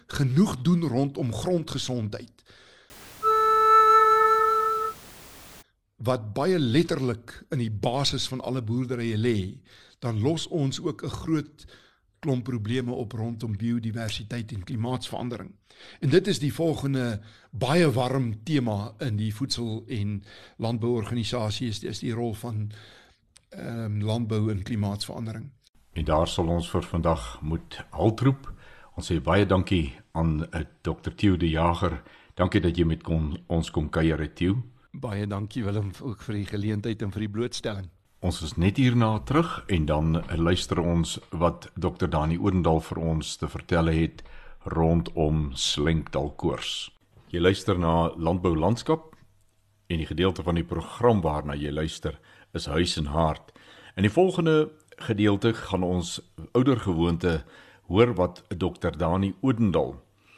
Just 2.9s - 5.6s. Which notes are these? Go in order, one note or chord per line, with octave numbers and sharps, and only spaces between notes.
A4 E6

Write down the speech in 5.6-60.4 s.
wat baie letterlik in die basis van alle boerderye lê dan los ons ook 'n groot klomp probleme op rondom biodiversiteit en klimaatsverandering. En dit is die volgende baie warm tema in die voedsel en landbouorganisasie is, is die rol van ehm um, landbou en klimaatsverandering. En daar sal ons vir vandag moet haltroep. Ons sê baie dankie aan eh, Dr. Theo de Jager. Dankie dat jy met kon, ons kom kuier het Theo. Baie dankie Willem ook vir die geleentheid en vir die blootstelling. Ons is net hierna terug en dan luister ons wat Dr. Dani Oendal vir ons te vertel het rondom slenkdalkoors. Jy luister na Landbou Landskap En die gedeelte van die program waarna jy luister is Huis en Hart. In die volgende gedeelte gaan ons oudergewoonte hoor wat Dr Dani Odendal